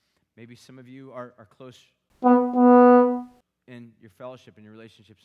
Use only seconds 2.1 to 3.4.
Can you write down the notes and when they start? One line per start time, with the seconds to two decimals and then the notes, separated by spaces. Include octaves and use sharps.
2.24 B3
2.56 B3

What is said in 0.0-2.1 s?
Maybe some of you are, are close